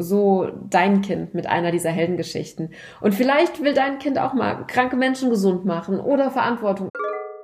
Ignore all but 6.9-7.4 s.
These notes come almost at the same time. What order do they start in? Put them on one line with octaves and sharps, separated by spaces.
B4 G#4 D#5 A4 F#5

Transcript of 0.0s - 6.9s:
so dein Kind mit einer dieser Heldengeschichten. Und vielleicht will dein Kind auch mal kranke Menschen gesund machen oder Verantwortung